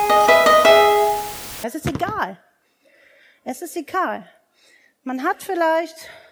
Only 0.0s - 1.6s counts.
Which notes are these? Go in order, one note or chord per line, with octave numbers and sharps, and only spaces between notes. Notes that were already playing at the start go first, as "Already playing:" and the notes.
Already playing: G#4
D#5
B4 D#5 E5
D#5
G#4 E5